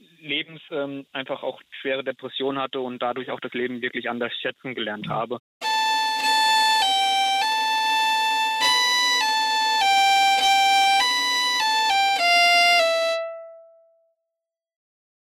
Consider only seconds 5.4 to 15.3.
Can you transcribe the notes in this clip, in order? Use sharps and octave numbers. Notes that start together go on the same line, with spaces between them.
A5
A5
G5
A5
B5
A5
G5
G5
B5
A5
G5
F5
E5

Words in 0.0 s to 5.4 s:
Lebens ähm, einfach auch schwere Depression hatte und dadurch auch das Leben wirklich anders schätzen gelernt habe,